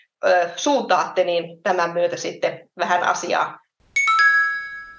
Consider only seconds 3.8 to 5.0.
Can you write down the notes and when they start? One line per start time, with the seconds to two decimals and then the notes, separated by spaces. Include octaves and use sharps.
3.96 C#7
4.08 E6
4.19 G#6